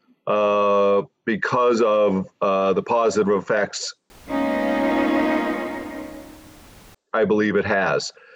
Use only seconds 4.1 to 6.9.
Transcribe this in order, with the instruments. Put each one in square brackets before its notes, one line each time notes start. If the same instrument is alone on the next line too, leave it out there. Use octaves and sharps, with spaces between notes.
[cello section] G#3 A#3 B3 C#4 D#4 F4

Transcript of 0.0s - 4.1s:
uh, because of uh, the positive effects